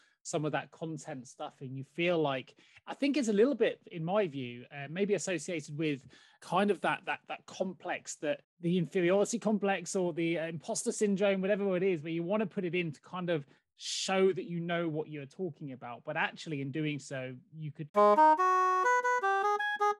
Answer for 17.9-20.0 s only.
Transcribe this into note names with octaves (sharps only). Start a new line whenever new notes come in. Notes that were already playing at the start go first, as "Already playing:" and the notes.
G#3
D#4
F#4
B4
B4
G4
G#4
G#5
G#4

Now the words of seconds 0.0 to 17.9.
some of that content stuffing you feel like i think it's a little bit in my view uh, maybe associated with kind of that that that complex that the inferiority complex or the uh, imposter syndrome whatever it is where you want to put it in to kind of show that you know what you're talking about but actually in doing so you could